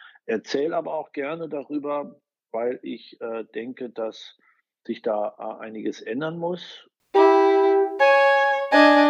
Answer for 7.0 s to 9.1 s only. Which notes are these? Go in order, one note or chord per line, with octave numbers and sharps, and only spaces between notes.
E4 G4
C#5 G#5
D4 D#5 G#5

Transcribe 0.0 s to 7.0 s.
erzähle aber auch gerne darüber, weil ich äh, denke, dass sich da äh, einiges ändern muss.